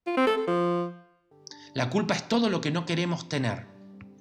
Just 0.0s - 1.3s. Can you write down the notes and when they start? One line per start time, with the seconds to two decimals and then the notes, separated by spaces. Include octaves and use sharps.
0.07 F4
0.17 C4
0.27 A4
0.37 A4
0.47 F3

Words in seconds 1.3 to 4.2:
La culpa es todo lo que no queremos tener.